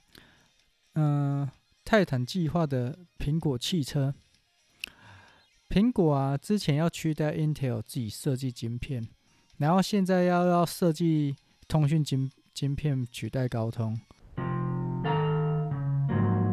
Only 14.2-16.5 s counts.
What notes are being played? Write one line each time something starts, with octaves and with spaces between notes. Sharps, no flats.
C3 F3
D#3 A4 F5 A#5
C#3
G#2 F3 F#3 A#3